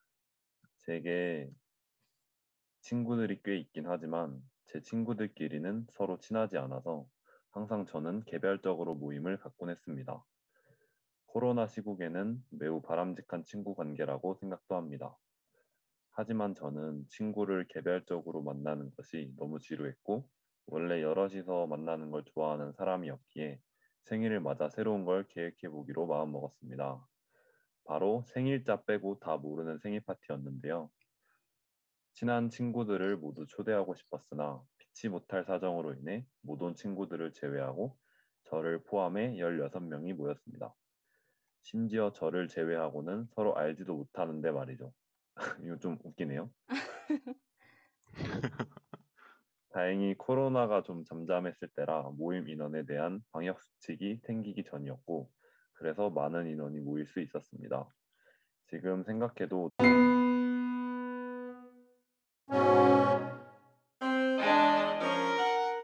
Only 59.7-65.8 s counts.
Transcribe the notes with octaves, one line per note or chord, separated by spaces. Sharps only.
B3 C7
G#2 B2 C#4
C4
E2 G#3 D4 D#5
F3 C#4 A#4
F#5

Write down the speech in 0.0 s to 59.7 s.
제게 친구들이 꽤 있긴 하지만 제 친구들끼리는 서로 친하지 않아서 항상 저는 개별적으로 모임을 갖곤 했습니다. 코로나 시국에는 매우 바람직한 친구 관계라고 생각도 합니다. 하지만 저는 친구를 개별적으로 만나는 것이 너무 지루했고 원래 여럿이서 만나는 걸 좋아하는 사람이었기에 생일을 맞아 새로운 걸 계획해 보기로 마음먹었습니다. 바로 생일자 빼고 다 모르는 생일 파티였는데요. 친한 친구들을 모두 초대하고 싶었으나 피치 못할 사정으로 인해 못온 친구들을 제외하고 저를 포함해 16명이 모였습니다. 심지어 저를 제외하고는 서로 알지도 못하는데 말이죠. 이거 좀 웃기네요. 다행히 코로나가 좀 잠잠했을 때라 모임 인원에 대한 방역 수칙이 생기기 전이었고 그래서 많은 인원이 모일 수 있었습니다. 지금 생각해도